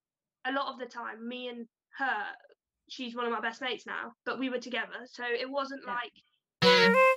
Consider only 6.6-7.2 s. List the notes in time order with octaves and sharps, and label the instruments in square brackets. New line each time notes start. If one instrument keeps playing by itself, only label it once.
[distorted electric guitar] F#3 [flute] B4
[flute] A#4
C5